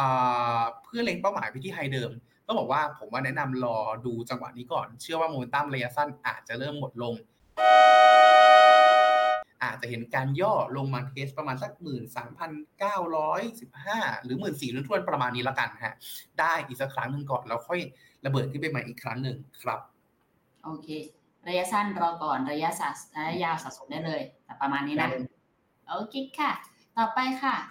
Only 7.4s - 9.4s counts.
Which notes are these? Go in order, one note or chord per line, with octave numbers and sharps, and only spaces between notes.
D#5 F#5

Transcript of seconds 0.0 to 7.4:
เพื่อเล็งเป้าหมายไปที่ไฮเดิมต้องบอกว่าผมว่าแนะนำรอดูจังหวะนี้ก่อน เชื่อว่าโมเมนตัมระยะสั้นอาจจะเริ่มหมดลง